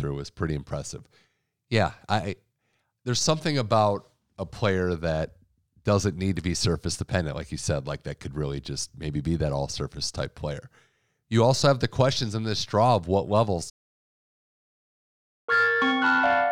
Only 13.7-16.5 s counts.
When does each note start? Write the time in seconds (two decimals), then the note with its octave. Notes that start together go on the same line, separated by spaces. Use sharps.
15.48 A#4 C#6 F6 G#6 A6
15.82 C4 C#6
16.02 A5 B5 C#6 F6 F#6
16.23 D5 F5 F#5